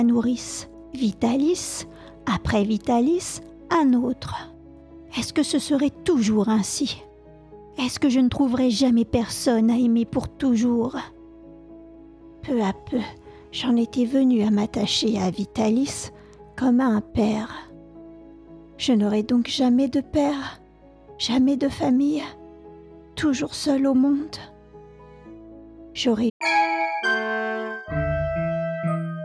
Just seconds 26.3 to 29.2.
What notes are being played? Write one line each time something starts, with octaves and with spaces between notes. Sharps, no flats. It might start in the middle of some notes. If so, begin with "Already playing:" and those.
E4 E5 G#5 A#5 C#7 D7
A3 F#4 F#5 C6 G6
G1 D#2 D3 E5
E3
E3 D#5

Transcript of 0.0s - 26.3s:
nourrice, Vitalis, après Vitalis, un autre. Est-ce que ce serait toujours ainsi? Est-ce que je ne trouverais jamais personne à aimer pour toujours? Peu à peu, j'en étais venue à m'attacher à Vitalis comme à un père. Je n'aurai donc jamais de père jamais de famille, toujours seul au monde. J'aurais